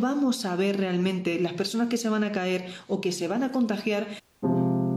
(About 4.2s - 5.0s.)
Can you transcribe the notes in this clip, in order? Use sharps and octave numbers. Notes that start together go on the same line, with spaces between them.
C3 F3 G#3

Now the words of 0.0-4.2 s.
vamos a ver realmente las personas que se van a caer o que se van a contagiar,